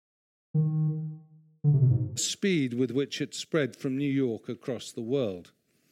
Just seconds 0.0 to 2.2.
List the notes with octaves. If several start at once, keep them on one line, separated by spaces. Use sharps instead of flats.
D#3
D3
C3
B2
G#2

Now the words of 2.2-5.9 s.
speed with which it spread from New York across the world.